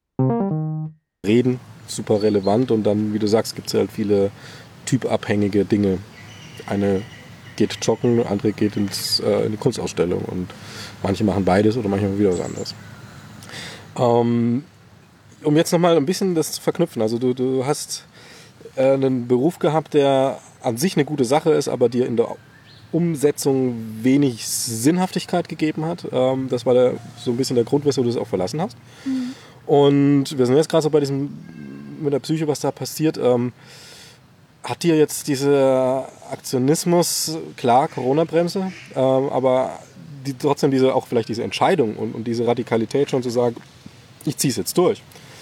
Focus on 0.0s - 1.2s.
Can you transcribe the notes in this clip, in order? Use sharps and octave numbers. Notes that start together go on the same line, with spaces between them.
C3
A#3
G3
D#3